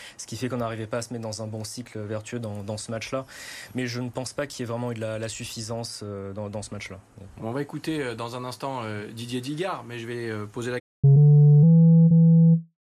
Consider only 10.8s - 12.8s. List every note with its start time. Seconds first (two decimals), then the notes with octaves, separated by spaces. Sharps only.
11.04 C#3
11.16 D3
11.63 E3
12.11 E3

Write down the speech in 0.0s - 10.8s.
ce qui fait qu'on n'arrivait pas à se mettre dans un bon cycle vertueux dans, ce match-là. Mais je ne pense pas qu'il y ait vraiment eu de la, suffisance euh, dans, ce match-là. on va écouter euh, dans un instant euh, Didier Digard, mais je vais poser la